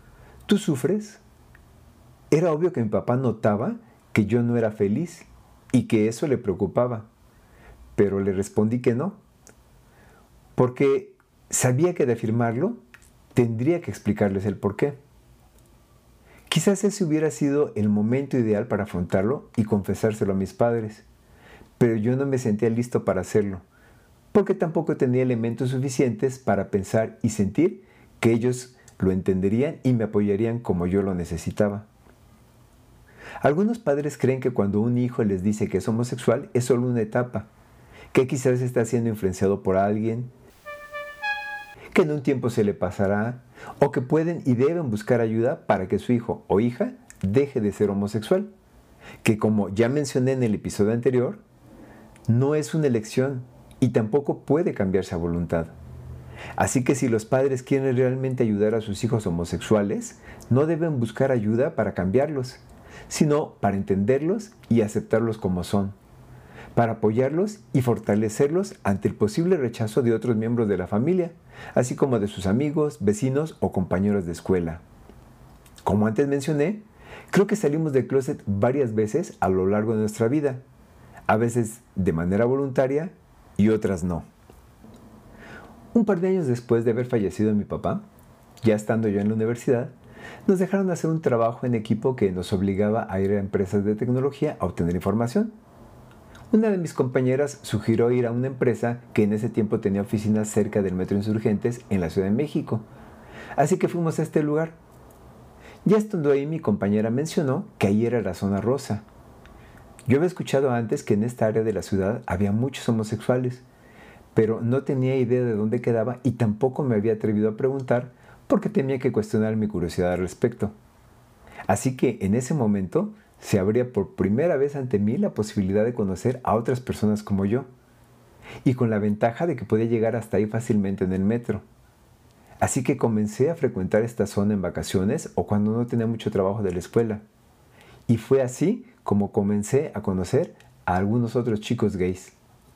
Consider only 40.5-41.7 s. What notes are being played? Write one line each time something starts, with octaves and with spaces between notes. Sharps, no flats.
D5
D5
G#5